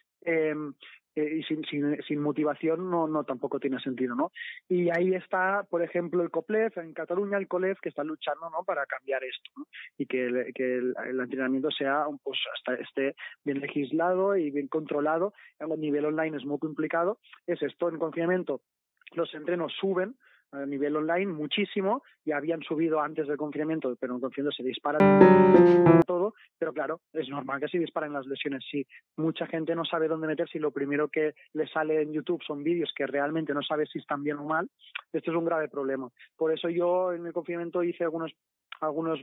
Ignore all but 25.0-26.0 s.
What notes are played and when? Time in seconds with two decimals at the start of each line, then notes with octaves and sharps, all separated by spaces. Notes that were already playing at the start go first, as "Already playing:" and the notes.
Already playing: D3 G3
25.21 F#3
25.54 F3
25.86 E3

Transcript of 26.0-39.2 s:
todo, pero claro, es normal que se disparen las lesiones. Si mucha gente no sabe dónde meterse y lo primero que le sale en YouTube son vídeos que realmente no sabe si están bien o mal, esto es un grave problema. Por eso yo en el confinamiento hice algunos algunos